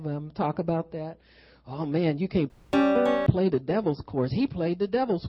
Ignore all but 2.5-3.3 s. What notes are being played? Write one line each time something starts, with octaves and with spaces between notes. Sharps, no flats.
G3 C#4
B3
C#4